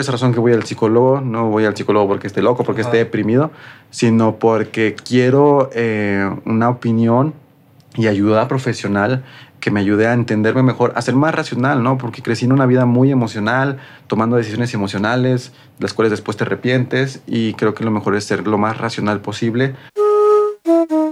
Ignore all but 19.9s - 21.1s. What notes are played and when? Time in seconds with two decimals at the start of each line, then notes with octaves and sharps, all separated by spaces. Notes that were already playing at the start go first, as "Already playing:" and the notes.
19.97 G#4
20.66 E4
20.90 D#4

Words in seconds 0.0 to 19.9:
esa razón que voy al psicólogo, no voy al psicólogo porque esté loco, porque esté deprimido, sino porque quiero eh, una opinión y ayuda profesional que me ayude a entenderme mejor, a ser más racional, ¿no? Porque crecí en una vida muy emocional, tomando decisiones emocionales, las cuales después te arrepientes y creo que lo mejor es ser lo más racional posible